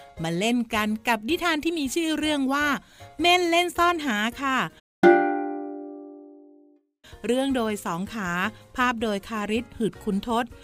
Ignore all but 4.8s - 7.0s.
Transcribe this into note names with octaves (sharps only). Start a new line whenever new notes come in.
D4 F4 G4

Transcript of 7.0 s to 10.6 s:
เรื่องโดยสองขาภาพโดยคาริสหืดคุณทศ